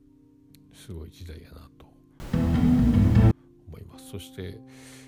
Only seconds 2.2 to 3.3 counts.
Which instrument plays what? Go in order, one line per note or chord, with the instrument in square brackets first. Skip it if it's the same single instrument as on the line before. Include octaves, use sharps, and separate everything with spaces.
[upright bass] E2 E3
D3 B3
A#1
E2 G2
A2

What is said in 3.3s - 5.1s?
思います。そして